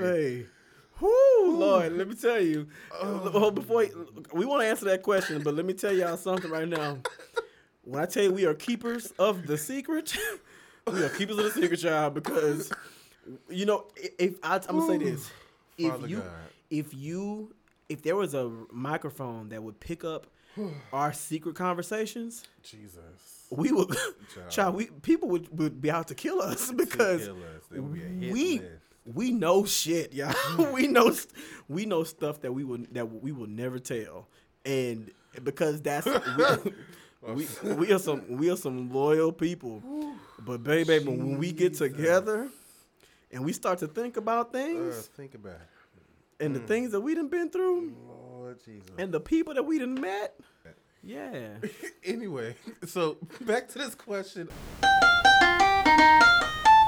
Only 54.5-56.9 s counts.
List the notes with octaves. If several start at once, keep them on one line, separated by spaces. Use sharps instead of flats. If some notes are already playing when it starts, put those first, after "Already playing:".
G5
F5
G5
F4
G4
D#4
D#4
F5
D#5
A5